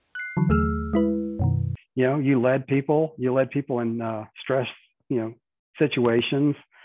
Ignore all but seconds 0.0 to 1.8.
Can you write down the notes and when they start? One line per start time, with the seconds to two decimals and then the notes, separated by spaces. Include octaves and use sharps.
0.15 F#6 C7
0.37 D3 E3 F#3
0.49 D#2 A3 G#4 E6 F6
0.93 G#3 E4 B4
1.39 F#2 B2 D#3